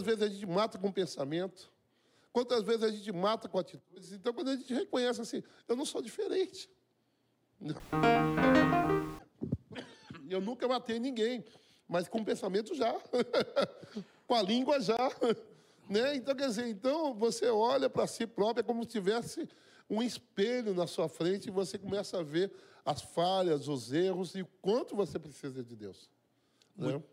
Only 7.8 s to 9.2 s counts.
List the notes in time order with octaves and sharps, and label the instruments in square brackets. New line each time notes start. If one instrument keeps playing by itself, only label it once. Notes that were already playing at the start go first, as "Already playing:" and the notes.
[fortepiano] D#3
A#3
D#3
F2
C4
D#4
D#3
F4
D#3
G4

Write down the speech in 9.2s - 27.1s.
Eu nunca matei ninguém, mas com o pensamento já. com a língua já. Né? Então, quer dizer, então você olha para si próprio como se tivesse um espelho na sua frente e você começa a ver as falhas, os erros e o quanto você precisa de Deus. Muito, né?